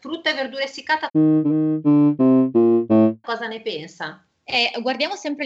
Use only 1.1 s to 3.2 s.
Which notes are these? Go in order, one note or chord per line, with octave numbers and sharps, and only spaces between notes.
D#3
D3
D#3
D3
C3
A#2
A2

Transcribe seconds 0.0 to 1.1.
frutta e verdura essiccata